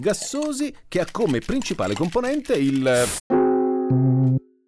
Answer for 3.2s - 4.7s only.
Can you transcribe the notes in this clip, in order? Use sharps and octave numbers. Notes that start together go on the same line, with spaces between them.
C4 F#4 G#4
C3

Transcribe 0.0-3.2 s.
gassosi che ha come principale componente il,